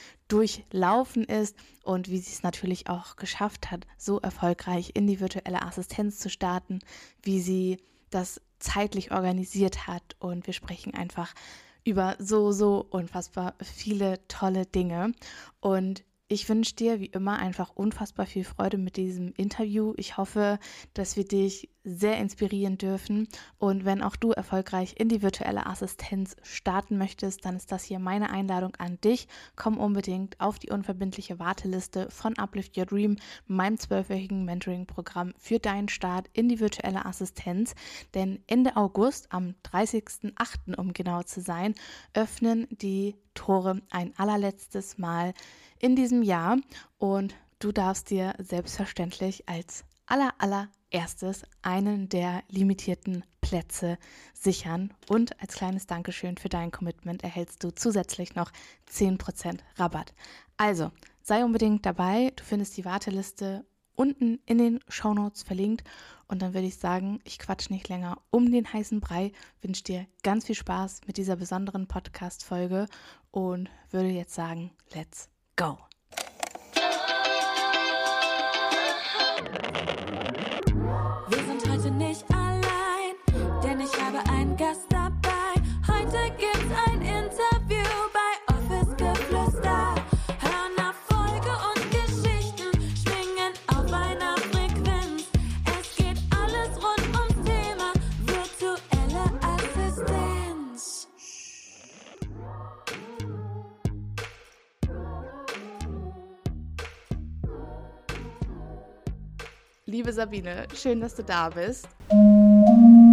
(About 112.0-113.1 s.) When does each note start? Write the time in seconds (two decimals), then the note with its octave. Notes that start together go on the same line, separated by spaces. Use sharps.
112.11 G#3
112.68 A#3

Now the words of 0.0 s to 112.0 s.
durchlaufen ist und wie sie es natürlich auch geschafft hat, so erfolgreich in die virtuelle Assistenz zu starten, wie sie das zeitlich organisiert hat. Und wir sprechen einfach über so, so unfassbar viele tolle Dinge. Und ich wünsche dir wie immer einfach unfassbar viel Freude mit diesem Interview. Ich hoffe, dass wir dich sehr inspirieren dürfen. Und wenn auch du erfolgreich in die virtuelle Assistenz starten möchtest, dann ist das hier meine Einladung an dich. Komm unbedingt auf die unverbindliche Warteliste von Uplift Your Dream, meinem zwölfwöchigen Mentoring-Programm für deinen Start in die virtuelle Assistenz. Denn Ende August, am 30.08. um genau zu sein, öffnen die Tore ein allerletztes Mal in diesem Jahr. Und du darfst dir selbstverständlich als aller allererstes einen der limitierten Plätze sichern. Und als kleines Dankeschön für dein Commitment erhältst du zusätzlich noch 10% Rabatt. Also, sei unbedingt dabei, du findest die Warteliste unten in den Shownotes verlinkt. Und dann würde ich sagen, ich quatsch nicht länger um den heißen Brei, wünsche dir ganz viel Spaß mit dieser besonderen Podcast-Folge und würde jetzt sagen, let's go! Liebe Sabine, schön, dass du da bist.